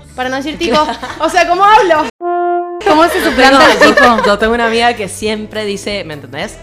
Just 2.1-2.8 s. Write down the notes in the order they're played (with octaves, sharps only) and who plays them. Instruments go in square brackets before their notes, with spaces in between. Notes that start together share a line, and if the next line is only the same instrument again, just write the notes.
[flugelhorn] F4